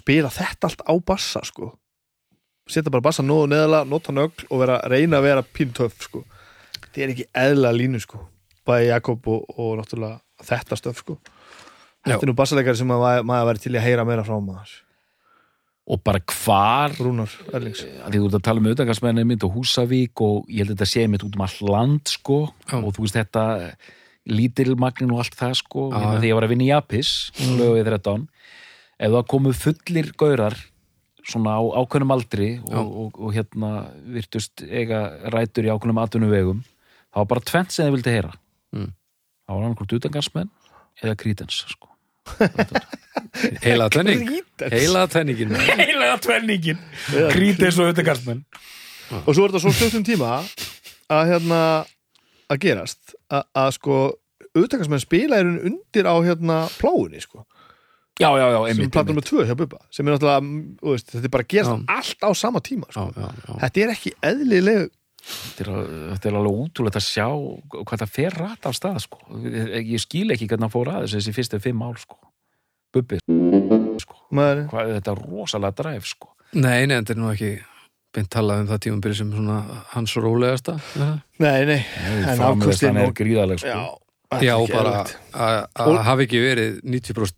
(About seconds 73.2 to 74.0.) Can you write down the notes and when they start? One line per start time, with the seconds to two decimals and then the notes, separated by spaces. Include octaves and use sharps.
73.29 E2
73.40 F2
73.52 G2
73.70 A2